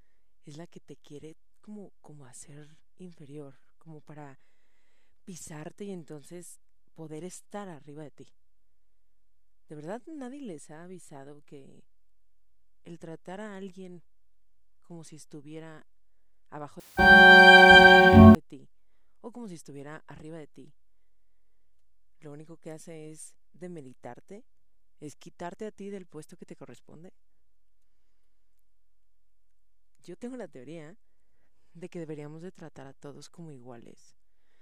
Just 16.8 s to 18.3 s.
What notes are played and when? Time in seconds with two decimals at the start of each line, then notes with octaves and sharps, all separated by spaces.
16.99 F#3 G#3 G5
17.70 F3 A3
18.12 F#2 F3 A3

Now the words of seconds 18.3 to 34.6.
de ti o como si estuviera arriba de ti, lo único que hace es demeritarte, es quitarte a ti del puesto que te corresponde? Yo tengo la teoría de que deberíamos de tratar a todos como iguales.